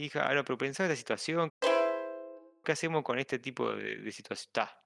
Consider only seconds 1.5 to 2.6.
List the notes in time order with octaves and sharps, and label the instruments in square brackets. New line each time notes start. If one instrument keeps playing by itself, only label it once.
[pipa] E4 G#4 B4 C5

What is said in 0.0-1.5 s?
dijo, ah, no, pero pensaba en esta situación,